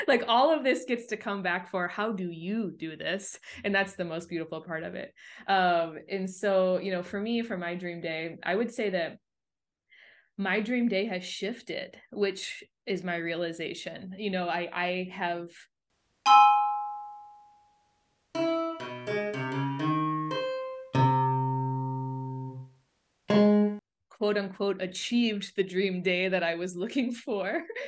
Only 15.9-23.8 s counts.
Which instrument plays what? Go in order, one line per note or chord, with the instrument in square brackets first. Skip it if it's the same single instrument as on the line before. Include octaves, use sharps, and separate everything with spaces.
[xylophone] G#5 C6 E6
[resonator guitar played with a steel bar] E4
B2
G#3
C3
C#3
D#3
C5
[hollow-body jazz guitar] C3
G#3